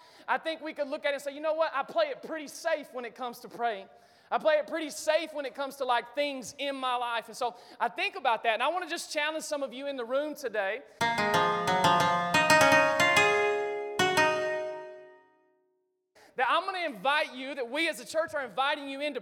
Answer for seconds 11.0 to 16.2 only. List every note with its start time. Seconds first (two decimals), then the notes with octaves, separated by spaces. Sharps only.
11.01 A#3
11.18 G#3
11.34 F3
11.67 F#3
11.84 F3
12.00 F3
12.34 D#4
12.50 D#4
12.61 C#4
12.72 D#4
13.00 F4
13.16 G#4
13.99 F#4
14.17 D#4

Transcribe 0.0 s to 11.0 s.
I think we could look at it and say, you know what, I play it pretty safe when it comes to praying. I play it pretty safe when it comes to like things in my life. And so I think about that. And I want to just challenge some of you in the room today